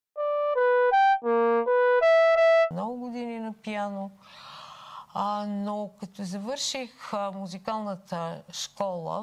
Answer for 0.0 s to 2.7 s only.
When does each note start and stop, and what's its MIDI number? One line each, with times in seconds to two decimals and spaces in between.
0.18 0.53 74
0.56 0.91 71
0.92 1.14 79
1.25 1.60 58
1.67 2.02 71
2.02 2.34 76
2.36 2.63 76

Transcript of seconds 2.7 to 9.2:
много години на пиано. А, но като завърших а, музикалната школа,